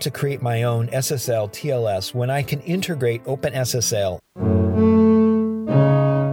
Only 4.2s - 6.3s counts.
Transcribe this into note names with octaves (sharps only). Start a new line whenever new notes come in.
F#2 A2
A3
C#3 D#4